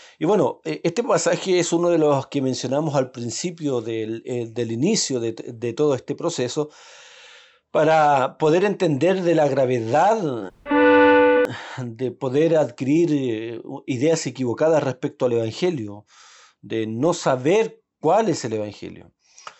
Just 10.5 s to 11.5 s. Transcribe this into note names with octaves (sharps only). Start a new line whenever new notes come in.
D4 B4